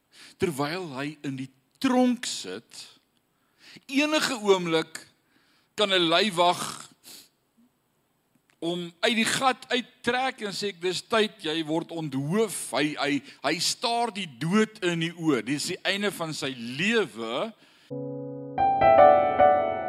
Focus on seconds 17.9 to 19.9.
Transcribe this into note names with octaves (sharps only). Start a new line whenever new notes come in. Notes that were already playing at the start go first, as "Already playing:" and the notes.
Already playing: C#3 B3
G5
E5 G5
D5 F#5
D5 F#5